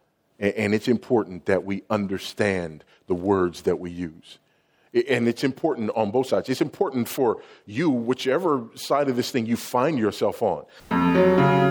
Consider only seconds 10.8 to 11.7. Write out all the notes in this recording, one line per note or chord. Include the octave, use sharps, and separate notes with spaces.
F2
F#3
C#3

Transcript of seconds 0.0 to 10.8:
And it's important that we understand the words that we use. And it's important on both sides. It's important for you, whichever side of this thing you find yourself on,